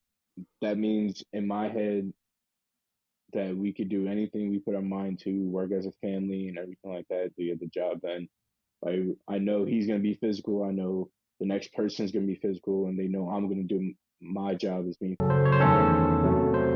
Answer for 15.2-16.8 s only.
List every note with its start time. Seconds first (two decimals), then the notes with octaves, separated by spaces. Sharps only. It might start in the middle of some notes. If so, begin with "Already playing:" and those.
Already playing: F#2 C#3 F#3 C#4 A4
15.30 C5
15.45 C#5
15.52 C5
15.60 E2 D#3 A3 C#4 A4
16.23 C3 F#3 A3
16.54 C5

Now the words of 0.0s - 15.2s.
that means in my head that we could do anything we put our mind to, work as a family and everything like that to get the job done. Like I know he's gonna be physical. I know the next person is gonna be physical, and they know I'm gonna do my job is being